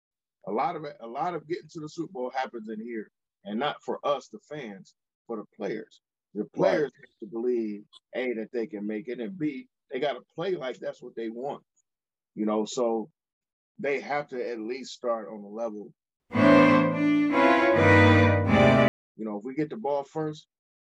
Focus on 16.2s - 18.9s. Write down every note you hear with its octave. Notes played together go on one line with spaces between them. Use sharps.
A2 E3 B3 D4 C5 C#5
D4
C4 C#4 E4 F4 B4 C#5
G2 D#3 A#3 D#4 B4 D5
D#2 A2 C3 G#3 D5 E5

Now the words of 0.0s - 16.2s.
A lot of it, a lot of getting to the Super Bowl happens in here, and not for us, the fans, for the players. The players right. have to believe A, that they can make it, and B, they got to play like that's what they want. You know, so they have to at least start on the level.